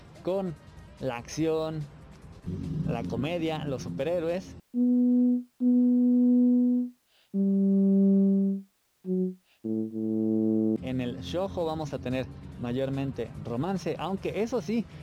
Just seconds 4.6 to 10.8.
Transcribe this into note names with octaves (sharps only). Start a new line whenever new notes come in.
B3
B3
G3
F#3
A2
A2